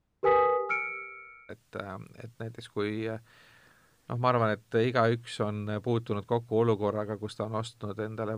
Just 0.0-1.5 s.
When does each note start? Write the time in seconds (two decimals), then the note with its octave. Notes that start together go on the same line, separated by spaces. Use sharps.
0.23 G4 A#4 B4 G#5 D#6 B6
0.69 E6 F6 C#7 D7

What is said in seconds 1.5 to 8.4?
et, et näiteks kui äh, noh, ma arvan, et igaüks on puutunud kokku olukorraga, kus ta on ostnud endale